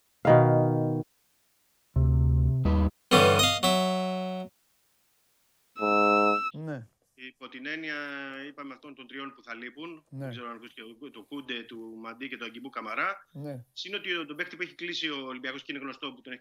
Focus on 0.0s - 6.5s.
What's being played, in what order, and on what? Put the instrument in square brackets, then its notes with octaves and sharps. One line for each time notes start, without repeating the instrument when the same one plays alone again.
[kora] B2 D#3 F5
[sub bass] D2 [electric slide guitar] C3
[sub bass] D#2 [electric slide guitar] G3 D#4 B4
[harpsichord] G2 D3 E3 G3 C#4
D#5 F5
F#3 E5
[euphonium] G#2 [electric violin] E6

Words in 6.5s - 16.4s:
Ναι. Υπό την έννοια, είπαμε αυτών των τριών που θα λείπουν. Ναι. Δεν ξέρω αν ακούσει και το Κούντε, του Μαντί και του Αγκιμπού Καμαρά. Ναι. Συν ότι τον παίχτη που έχει κλείσει ο Ολυμπιακός και είναι γνωστό που τον έχει